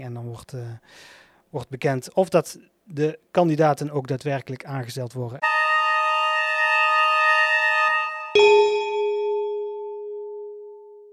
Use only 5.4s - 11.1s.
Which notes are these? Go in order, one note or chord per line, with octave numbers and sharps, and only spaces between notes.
D#5 A5 A#5
G#4 A5